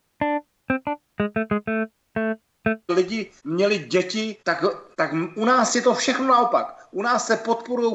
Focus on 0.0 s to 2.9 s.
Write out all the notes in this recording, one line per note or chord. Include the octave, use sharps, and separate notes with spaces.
D4
C4
D4
G#3
A3
G#3
A3
A3
A3